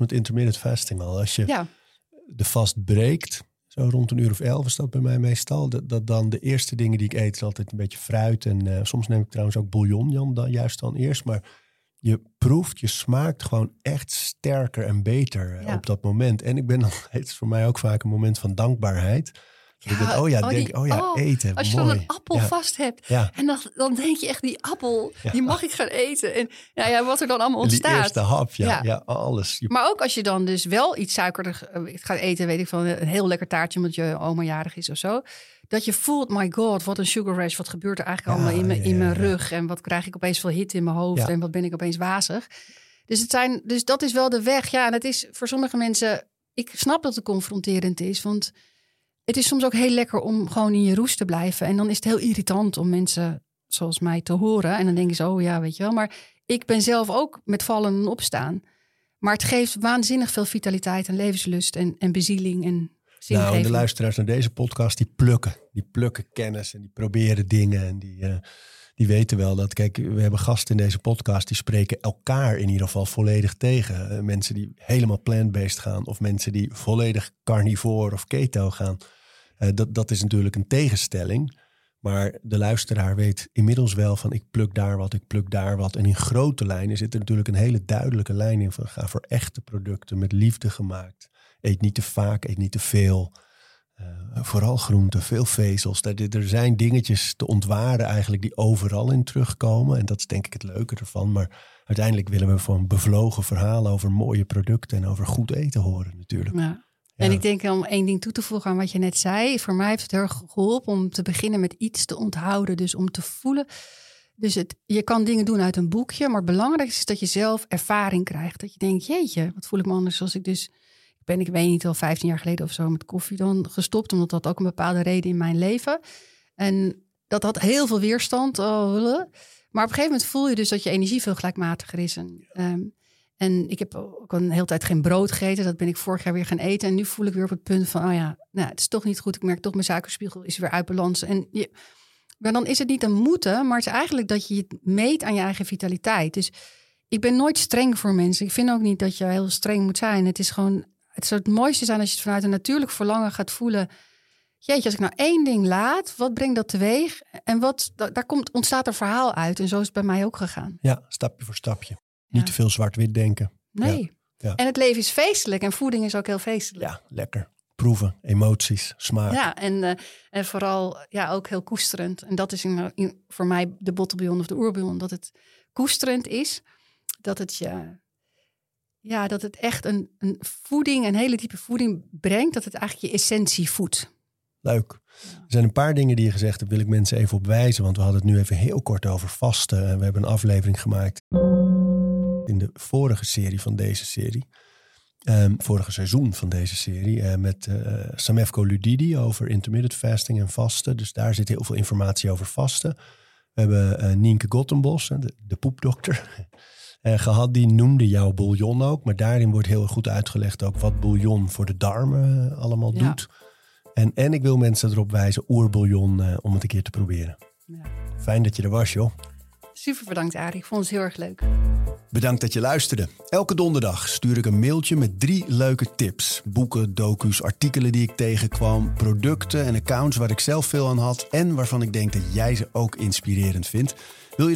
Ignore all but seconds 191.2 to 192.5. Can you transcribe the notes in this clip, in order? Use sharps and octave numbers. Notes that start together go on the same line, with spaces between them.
A#1 F#3 C5